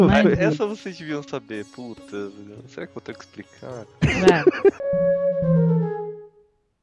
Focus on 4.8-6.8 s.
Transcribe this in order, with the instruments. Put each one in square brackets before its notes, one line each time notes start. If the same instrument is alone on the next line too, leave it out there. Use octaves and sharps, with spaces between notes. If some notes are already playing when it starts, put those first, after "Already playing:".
Already playing: [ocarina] C#5
[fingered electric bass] F3
[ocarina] C#5
[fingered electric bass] E3 [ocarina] C5
[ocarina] A#4
A4
G#4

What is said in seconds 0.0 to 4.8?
Mas- Essa vocês deviam saber. Puta, será que eu vou ter que explicar? Vai.